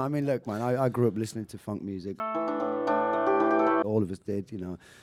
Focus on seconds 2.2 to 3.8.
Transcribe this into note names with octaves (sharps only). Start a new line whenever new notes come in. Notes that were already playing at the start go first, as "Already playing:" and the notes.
Already playing: A3 A4
E3
D4
A2
A2 D4
A3
G4
E3
G4
A4
A3 B4